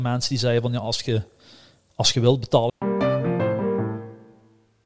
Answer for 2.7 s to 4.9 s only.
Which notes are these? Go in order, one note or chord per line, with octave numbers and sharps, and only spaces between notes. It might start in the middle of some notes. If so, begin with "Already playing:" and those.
G3 A#3
C3 D5
F3 A#3
A2 C5
G3 A#3
A2